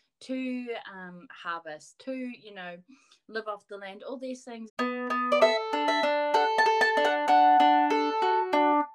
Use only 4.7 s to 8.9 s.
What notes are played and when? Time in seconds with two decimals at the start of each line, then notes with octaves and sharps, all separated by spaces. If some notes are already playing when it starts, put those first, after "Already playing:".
4.79 B3
5.10 B3
5.32 D5
5.41 A4 E5
5.73 D4
5.88 E5
6.03 D4
6.34 A4 F#5
6.58 A5
6.66 A4
6.81 A5
6.97 D4
7.05 F#5
7.28 D4 F#5
7.60 D4
7.90 A4
8.22 F#4
8.53 D4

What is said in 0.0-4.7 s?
to um, harvest, to you know, live off the land, all these things.